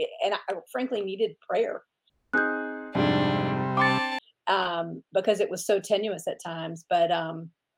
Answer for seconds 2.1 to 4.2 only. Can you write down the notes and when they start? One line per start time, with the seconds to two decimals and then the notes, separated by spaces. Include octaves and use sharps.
2.33 C4 D#4 G#4 F#6 G6
2.95 F2 G#2 C3 G3 D4
3.77 C4 G5 A5 C6 D6 A6 C#7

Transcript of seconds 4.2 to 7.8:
um, because it was so tenuous at times. But um,